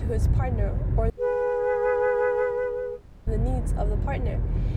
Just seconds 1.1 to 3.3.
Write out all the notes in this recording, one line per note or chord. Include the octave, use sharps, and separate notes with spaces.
G#4 B4